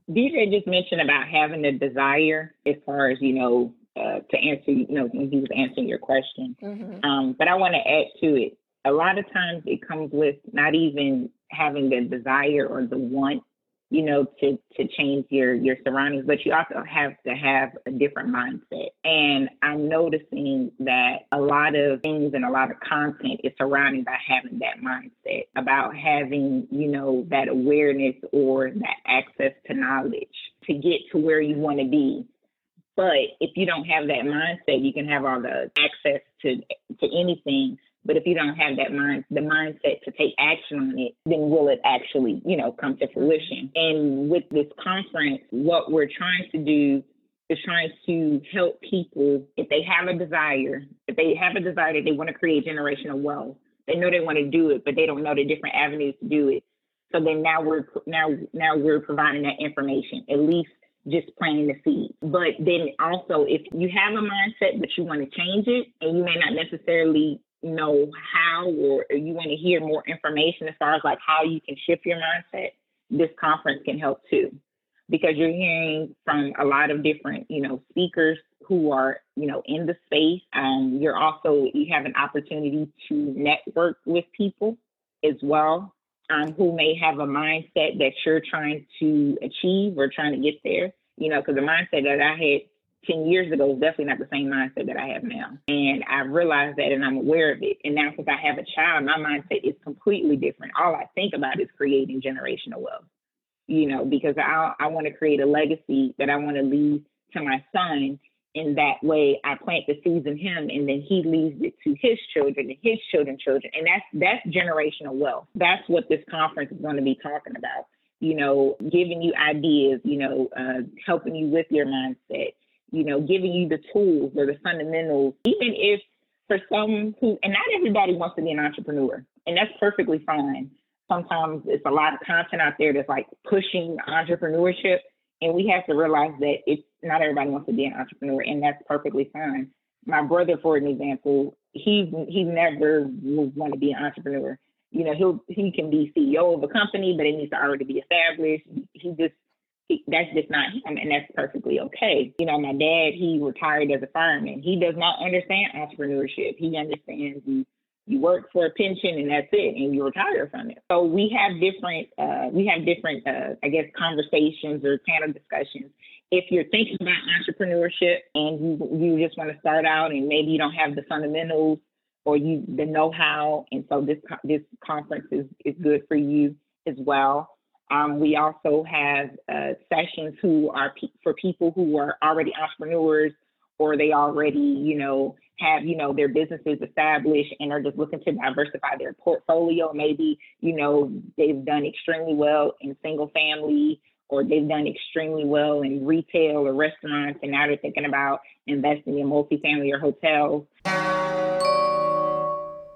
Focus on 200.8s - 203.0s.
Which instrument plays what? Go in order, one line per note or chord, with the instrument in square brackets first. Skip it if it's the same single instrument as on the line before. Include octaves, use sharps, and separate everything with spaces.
[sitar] D#2 F#3
[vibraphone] D5 C#6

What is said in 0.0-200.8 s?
DJ just mentioned about having the desire as far as, you know, uh, to answer, you know, when he was answering your question. Mm-hmm. Um, but I want to add to it. A lot of times it comes with not even having the desire or the want you know, to to change your your surroundings, but you also have to have a different mindset. And I'm noticing that a lot of things and a lot of content is surrounded by having that mindset about having, you know, that awareness or that access to knowledge to get to where you want to be. But if you don't have that mindset, you can have all the access to to anything, but if you don't have that mind, the mindset to take action on it, then will it actually, you know, come to mm-hmm. fruition? And with this conference, what we're trying to do is trying to help people if they have a desire, if they have a desire that they want to create generational wealth, they know they want to do it, but they don't know the different avenues to do it. So then now we're now now we're providing that information, at least just planting the seed. But then also, if you have a mindset but you want to change it, and you may not necessarily know how or you want to hear more information as far as like how you can shift your mindset, this conference can help too. Because you're hearing from a lot of different, you know, speakers who are, you know, in the space. Um, you're also you have an opportunity to network with people as well, um, who may have a mindset that you're trying to achieve or trying to get there. You know, because the mindset that I had 10 years ago is definitely not the same mindset that I have now. And I've realized that and I'm aware of it. And now, since I have a child, my mindset is completely different. All I think about is creating generational wealth, you know, because I, I want to create a legacy that I want to leave to my son. In that way, I plant the seeds in him, and then he leaves it to his children and his children's children, and that's that's generational wealth. That's what this conference is going to be talking about. You know, giving you ideas, you know, uh, helping you with your mindset, you know, giving you the tools or the fundamentals, even if for some who, and not everybody wants to be an entrepreneur, and that's perfectly fine. Sometimes it's a lot of content out there that's like pushing entrepreneurship, and we have to realize that it's not everybody wants to be an entrepreneur, and that's perfectly fine. My brother, for an example, he he never will want to be an entrepreneur. You know, he'll he can be CEO of a company, but it needs to already be established. He just that's just not him, and that's perfectly okay. You know, my dad, he retired as a fireman. He does not understand entrepreneurship. He understands you you work for a pension and that's it, and you retire from it. So we have different uh, we have different uh, I guess conversations or panel discussions. If you're thinking about entrepreneurship and you you just want to start out and maybe you don't have the fundamentals or you the know-how, and so this this conference is is good for you as well. Um, we also have uh, sessions who are pe- for people who are already entrepreneurs or they already, you know, have, you know, their businesses established and are just looking to diversify their portfolio. Maybe, you know, they've done extremely well in single family or they've done extremely well in retail or restaurants and now they're thinking about investing in multifamily or hotels.